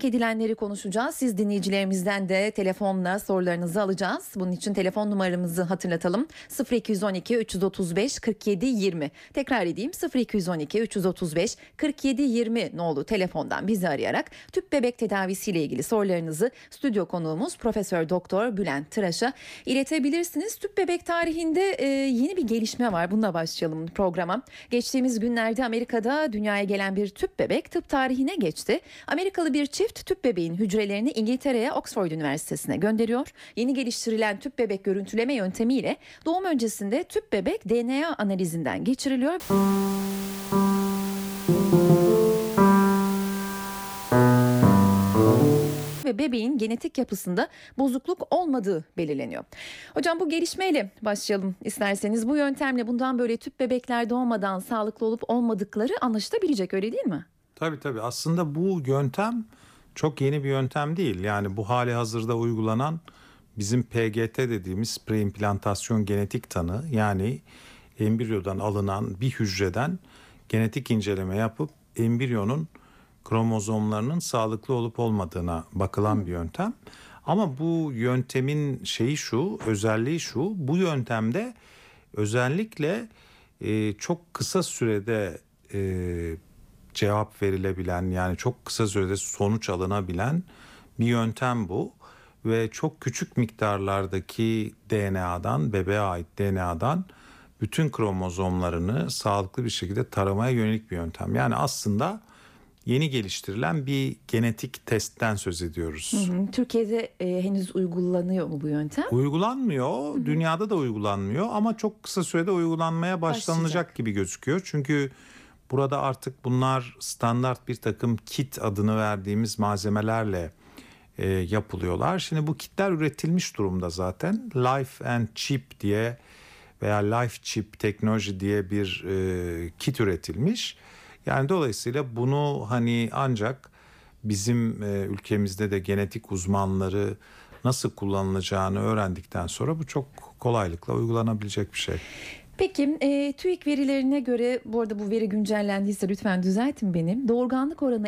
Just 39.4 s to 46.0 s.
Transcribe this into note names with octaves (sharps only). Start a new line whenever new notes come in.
G3
G3
F3
G3
F3
F3
A3
G3
B2
G2
A2
B2
D3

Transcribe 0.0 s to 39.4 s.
edilenleri konuşacağız. Siz dinleyicilerimizden de telefonla sorularınızı alacağız. Bunun için telefon numaramızı hatırlatalım. 0212 335 47 20. Tekrar edeyim 0212 335 47 20 nolu telefondan bizi arayarak tüp bebek tedavisiyle ilgili sorularınızı stüdyo konuğumuz Profesör Doktor Bülent Tıraş'a iletebilirsiniz. Tüp bebek tarihinde e, yeni bir gelişme var. Bununla başlayalım programa. Geçtiğimiz günlerde Amerika'da dünyaya gelen bir tüp bebek tıp tarihine geçti. Amerikalı bir çift tüp bebeğin hücrelerini İngiltere'ye Oxford Üniversitesi'ne gönderiyor. Yeni geliştirilen tüp bebek görüntüleme yöntemiyle doğum öncesinde tüp bebek DNA analizinden geçiriliyor